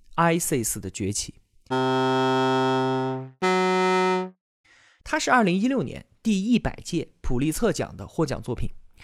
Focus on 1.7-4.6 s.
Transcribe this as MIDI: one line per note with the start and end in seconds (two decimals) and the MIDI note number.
1.71 3.28 48
3.43 4.24 54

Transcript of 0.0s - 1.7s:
：ISIS 的崛起》，